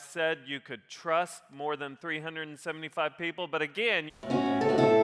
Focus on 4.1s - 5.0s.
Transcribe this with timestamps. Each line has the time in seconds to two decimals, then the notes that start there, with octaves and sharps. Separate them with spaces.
4.23 A2
4.30 C#4 F#4
4.46 A2
4.61 A4
4.69 A2 F#4
4.78 E4 A4